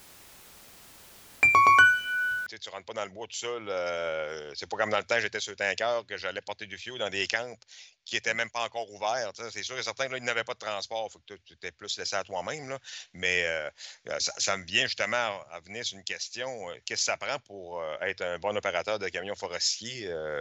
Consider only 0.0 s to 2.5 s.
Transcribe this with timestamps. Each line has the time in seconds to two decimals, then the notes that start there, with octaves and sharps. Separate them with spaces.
1.43 D7
1.55 C#6
1.67 C#6
1.79 F#6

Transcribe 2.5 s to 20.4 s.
Tu ne rentres pas dans le bois tout seul. Euh, c'est pas comme dans le temps, j'étais sur le tanker, que j'allais porter du fioul dans des camps qui n'étaient même pas encore ouverts. C'est sûr et certain qu'ils n'avaient pas de transport. Il faut que tu étais plus laissé à toi-même. Mais euh, ça, me vient justement à venir sur une question. Qu'est-ce que ça prend pour être un bon opérateur de camion forestier?